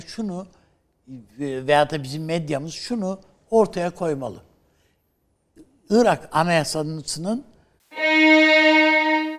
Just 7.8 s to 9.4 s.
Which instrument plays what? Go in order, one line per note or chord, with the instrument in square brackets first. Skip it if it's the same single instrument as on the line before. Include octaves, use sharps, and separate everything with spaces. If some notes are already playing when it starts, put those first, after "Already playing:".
[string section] D#4